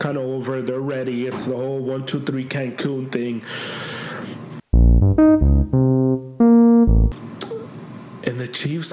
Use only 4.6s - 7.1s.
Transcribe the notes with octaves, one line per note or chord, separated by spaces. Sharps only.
A#1
G2
D#4
C#2
C3
A#3
A1